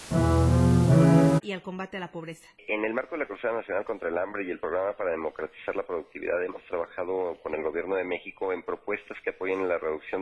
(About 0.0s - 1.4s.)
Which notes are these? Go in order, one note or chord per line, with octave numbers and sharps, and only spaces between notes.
E2 B2 E3
F3
D#2 C#3 E3